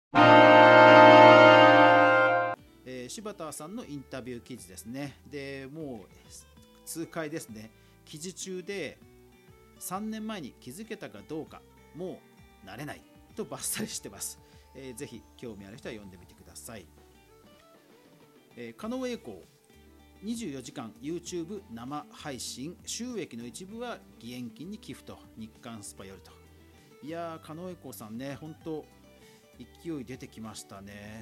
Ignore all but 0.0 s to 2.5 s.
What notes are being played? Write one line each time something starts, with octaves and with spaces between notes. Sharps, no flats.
A#2 D4 D#4 C5 F5 G5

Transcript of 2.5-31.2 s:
えー、柴田さんのインタビュー記事ですね。でもう痛快ですね。記事中で 3年前に気づけたかどうか もう慣れないとバッサリしてます、えー、ぜひ興味ある人は読んでみてください、えー、加納栄光 24時間 YouTube 生配信。収益の一部は義援金に寄付と。日刊スパよりと。いやー加納栄光さんね本当勢い出てきましたね。